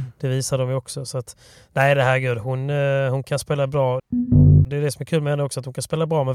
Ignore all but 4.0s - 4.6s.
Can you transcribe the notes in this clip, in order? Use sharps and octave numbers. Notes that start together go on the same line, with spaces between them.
B3
F#1 F#2 D3 B3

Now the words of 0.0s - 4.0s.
Det visar de ju också. Så att, nej, det här är gud. Hon, eh, hon kan spela bra.